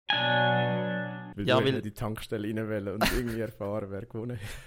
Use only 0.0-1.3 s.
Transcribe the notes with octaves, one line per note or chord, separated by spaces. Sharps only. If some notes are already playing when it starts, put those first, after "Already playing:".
B2 F#3 D4 G#5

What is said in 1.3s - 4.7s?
Weil ja, weil die Tankstelle rein wollen und irgendwie erfahren, wer gewonnen hat.